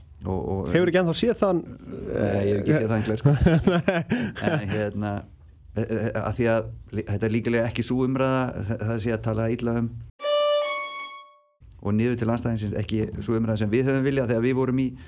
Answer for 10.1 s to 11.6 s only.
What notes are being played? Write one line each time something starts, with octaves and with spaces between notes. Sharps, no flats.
D5
C#6